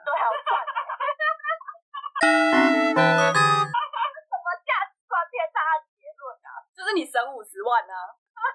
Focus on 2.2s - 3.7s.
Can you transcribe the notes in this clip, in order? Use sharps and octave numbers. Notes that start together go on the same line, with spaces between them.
D#4 E5 A#6
C4 C#4 F#4 C6
A4
E3 B4 E5 G5 A5
C#5 D#6
D3 G4 G#4 D6 D#6 G#6 A6